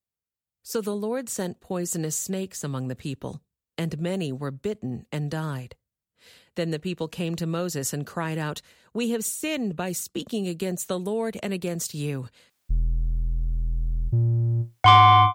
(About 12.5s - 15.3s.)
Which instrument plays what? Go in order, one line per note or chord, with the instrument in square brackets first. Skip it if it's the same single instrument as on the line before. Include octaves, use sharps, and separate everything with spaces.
[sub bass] E1
A#2
[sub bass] G#2 [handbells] F#5 C6 D6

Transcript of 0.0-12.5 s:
So the Lord sent poisonous snakes among the people, and many were bitten and died. Then the people came to Moses and cried out, We have sinned by speaking against the Lord and against you.